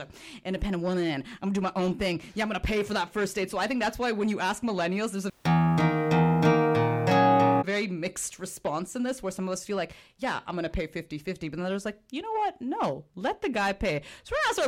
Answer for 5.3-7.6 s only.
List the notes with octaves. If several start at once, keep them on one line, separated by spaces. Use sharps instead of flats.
E2
D#3 A#3
E2
D#3 A#3
A#2
F#3 C#4 G#4
A#2